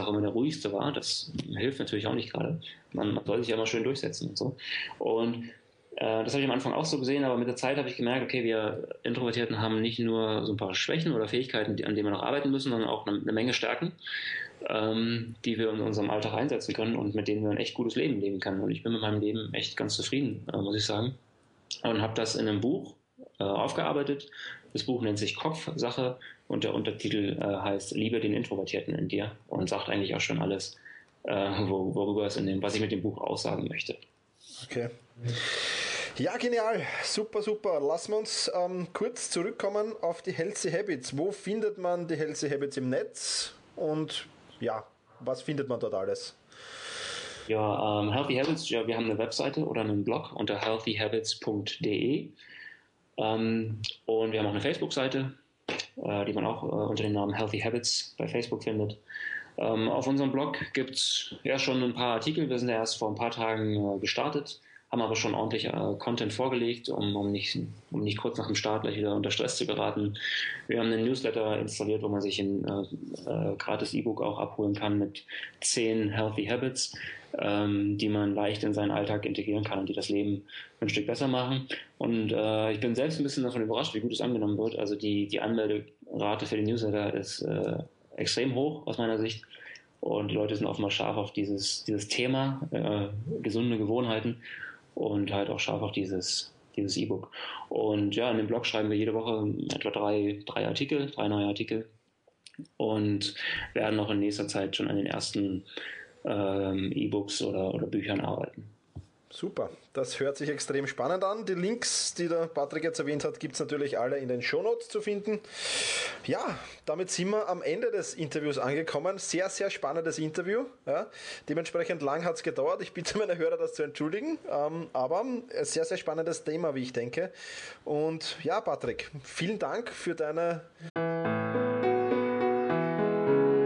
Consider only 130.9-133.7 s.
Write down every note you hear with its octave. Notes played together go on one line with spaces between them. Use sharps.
E3
A2
B3
F#4
B3
F#4
E3
G#3
C#3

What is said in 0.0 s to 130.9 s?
auch immer der ruhigste war. Das hilft natürlich auch nicht gerade. Man, man soll sich ja immer schön durchsetzen und so. Und das habe ich am Anfang auch so gesehen, aber mit der Zeit habe ich gemerkt, okay, wir Introvertierten haben nicht nur so ein paar Schwächen oder Fähigkeiten, an denen wir noch arbeiten müssen, sondern auch eine, Menge Stärken, ähm, die wir in unserem Alltag einsetzen können und mit denen wir ein echt gutes Leben leben können. Und ich bin mit meinem Leben echt ganz zufrieden, äh, muss ich sagen. Und habe das in einem Buch äh, aufgearbeitet. Das Buch nennt sich Kopfsache und der Untertitel äh, heißt Liebe den Introvertierten in dir und sagt eigentlich auch schon alles, äh, worüber es in dem, was ich mit dem Buch aussagen möchte. Okay. Ja, genial. Super, super. Lassen wir uns ähm, kurz zurückkommen auf die Healthy Habits. Wo findet man die Healthy Habits im Netz? Und ja, was findet man dort alles? Ja, ähm, Healthy Habits, ja, wir haben eine Webseite oder einen Blog unter healthyhabits.de. Ähm, und wir haben auch eine Facebook-Seite, äh, die man auch äh, unter dem Namen Healthy Habits bei Facebook findet. Ähm, auf unserem Blog gibt es ja schon ein paar Artikel. Wir sind ja erst vor ein paar Tagen äh, gestartet haben aber schon ordentlich äh, Content vorgelegt, um, um, nicht, um nicht kurz nach dem Start gleich wieder unter Stress zu geraten. Wir haben einen Newsletter installiert, wo man sich ein äh, äh, gratis E-Book auch abholen kann mit zehn Healthy Habits, ähm, die man leicht in seinen Alltag integrieren kann und die das Leben ein Stück besser machen. Und äh, ich bin selbst ein bisschen davon überrascht, wie gut es angenommen wird. Also die, die Anmelderate für den Newsletter ist äh, extrem hoch aus meiner Sicht. Und die Leute sind offenbar scharf auf dieses, dieses Thema, äh, gesunde Gewohnheiten und halt auch scharf auf dieses dieses E-Book. Und ja, in dem Blog schreiben wir jede Woche etwa drei, drei Artikel, drei neue Artikel und werden auch in nächster Zeit schon an den ersten ähm, E-Books oder, oder Büchern arbeiten. Super, das hört sich extrem spannend an. Die Links, die der Patrick jetzt erwähnt hat, gibt es natürlich alle in den Shownotes zu finden. Ja, damit sind wir am Ende des Interviews angekommen. Sehr, sehr spannendes Interview. Ja. Dementsprechend lang hat es gedauert. Ich bitte meine Hörer, das zu entschuldigen. Ähm, aber ein sehr, sehr spannendes Thema, wie ich denke. Und ja, Patrick, vielen Dank für deine